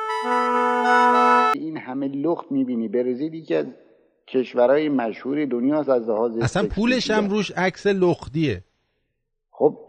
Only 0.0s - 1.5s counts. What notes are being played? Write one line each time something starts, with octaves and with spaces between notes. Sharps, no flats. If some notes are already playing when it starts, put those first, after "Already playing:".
Already playing: A4
B5
B3
B5
A4
B3 F#5
A4 E5